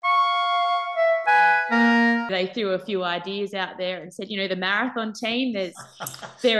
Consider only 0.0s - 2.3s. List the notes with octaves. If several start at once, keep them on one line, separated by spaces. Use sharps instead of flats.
F5 C#6
E5
B4 G#5
A#3 A#4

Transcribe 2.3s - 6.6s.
they threw a few ideas out there and said, you know, the marathon team. There's there